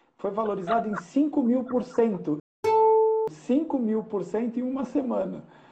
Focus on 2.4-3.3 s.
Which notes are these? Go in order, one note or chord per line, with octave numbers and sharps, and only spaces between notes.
A4